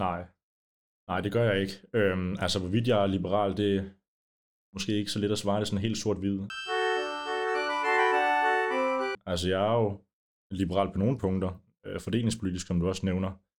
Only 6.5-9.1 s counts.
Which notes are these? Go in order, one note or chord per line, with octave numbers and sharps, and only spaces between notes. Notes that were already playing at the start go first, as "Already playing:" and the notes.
Already playing: E6 G6
F#4 A4
D4
F#4 A4
E6
D4 D6 F#6
B5 D6
F#4 A4 A5 C6
G5 B5
D4 F#5 A5
F#4 A4
C4 B5 D6
G4 D6 F#6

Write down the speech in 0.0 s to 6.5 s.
nej. Nej, det gør jeg ikke. Øhm, altså, hvorvidt jeg er liberal, det er måske ikke så let at svare det sådan helt sort-hvid.